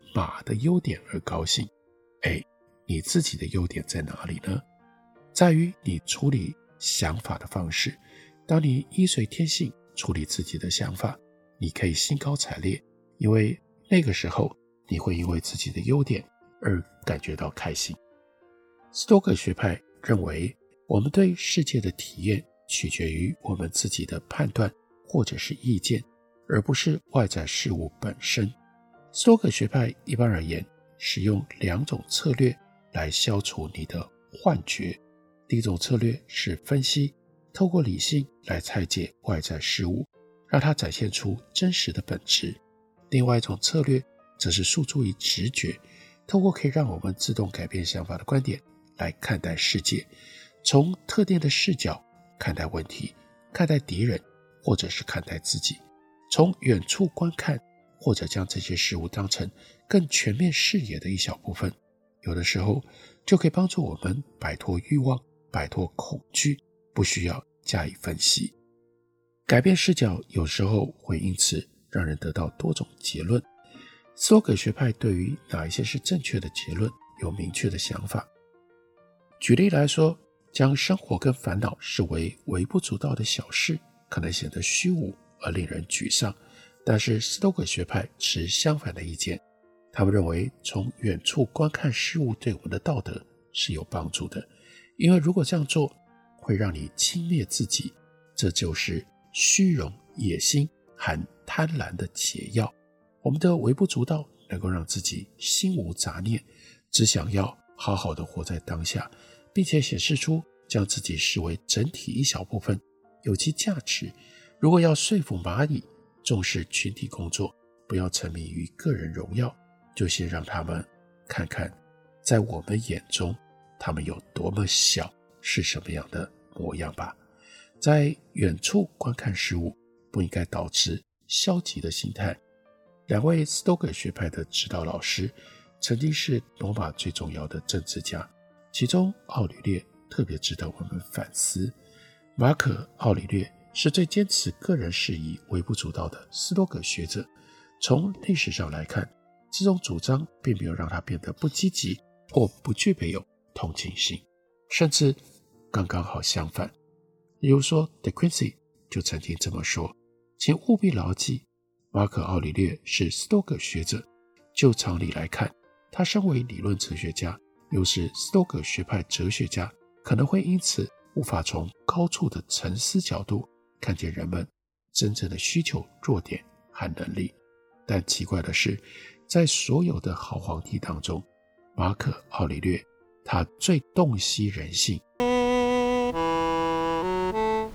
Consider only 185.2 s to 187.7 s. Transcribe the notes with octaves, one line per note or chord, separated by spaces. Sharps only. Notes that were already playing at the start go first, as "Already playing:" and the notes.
Already playing: B3
E3
F#3
A3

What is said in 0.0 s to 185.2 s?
马的优点而高兴，哎，你自己的优点在哪里呢？在于你处理想法的方式。当你依随天性处理自己的想法，你可以兴高采烈，因为那个时候你会因为自己的优点而感觉到开心。斯多葛学派认为，我们对世界的体验取决于我们自己的判断或者是意见，而不是外在事物本身。斯多葛学派一般而言，使用两种策略来消除你的幻觉。第一种策略是分析，透过理性来拆解外在事物，让它展现出真实的本质。另外一种策略则是诉诸于直觉，透过可以让我们自动改变想法的观点来看待世界，从特定的视角看待问题，看待敌人，或者是看待自己，从远处观看。或者将这些事物当成更全面视野的一小部分，有的时候就可以帮助我们摆脱欲望、摆脱恐惧，不需要加以分析。改变视角有时候会因此让人得到多种结论。斯多葛学派对于哪一些是正确的结论有明确的想法。举例来说，将生活跟烦恼视为微不足道的小事，可能显得虚无而令人沮丧。但是斯多葛学派持相反的意见，他们认为从远处观看事物对我们的道德是有帮助的，因为如果这样做会让你轻蔑自己，这就是虚荣、野心和贪婪的解药。我们的微不足道能够让自己心无杂念，只想要好好的活在当下，并且显示出将自己视为整体一小部分有其价值。如果要说服蚂蚁，重视群体工作，不要沉迷于个人荣耀，就先让他们看看，在我们眼中，他们有多么小，是什么样的模样吧。在远处观看事物，不应该导致消极的心态。两位斯多葛学派的指导老师，曾经是罗马最重要的政治家，其中奥里略特别值得我们反思。马可·奥里略。是最坚持个人事宜、微不足道的斯多葛学者。从历史上来看，这种主张并没有让他变得不积极或不具备有同情心，甚至刚刚好相反。例如说，De Quincey 就曾经这么说：“请务必牢记，马可·奥里略是斯多葛学者。就常理来看，他身为理论哲学家，又是斯多葛学派哲学家，可能会因此无法从高处的沉思角度。”看见人们真正的需求、弱点和能力，但奇怪的是，在所有的好皇帝当中，马可·奥里略，他最洞悉人性，